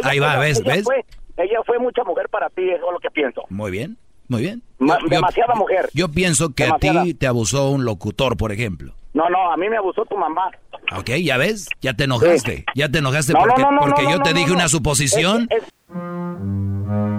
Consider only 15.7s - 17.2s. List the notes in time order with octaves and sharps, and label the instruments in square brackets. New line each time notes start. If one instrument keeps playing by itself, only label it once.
[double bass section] F3
G2
G#2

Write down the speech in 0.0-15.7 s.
Ahí va, ¿ves? ¿Ves? ella fue mucha mujer para ti, eso es lo que pienso. Muy bien. Muy bien. demasiada mujer. Yo pienso que a ti te abusó un locutor, por ejemplo. No, no, a mí me abusó tu mamá. Ok, ya ves, ya te enojaste. Ya te enojaste porque, porque yo te dije una suposición,